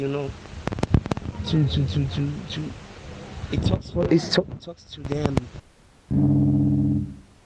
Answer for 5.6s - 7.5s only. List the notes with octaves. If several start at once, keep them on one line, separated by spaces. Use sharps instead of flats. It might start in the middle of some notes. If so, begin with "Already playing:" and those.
C#2 G2